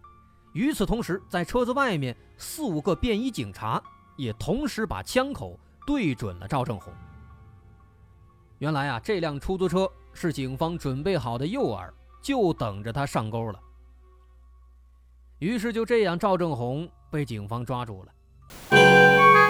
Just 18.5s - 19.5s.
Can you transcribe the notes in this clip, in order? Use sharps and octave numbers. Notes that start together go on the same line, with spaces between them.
C#2 F#3 B4 G5
C#6
G#4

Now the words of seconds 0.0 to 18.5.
与此同时，在车子外面，四五个便衣警察也同时把枪口对准了赵正红。原来啊，这辆出租车是警方准备好的诱饵，就等着他上钩了。于是就这样，赵正红被警方抓住了。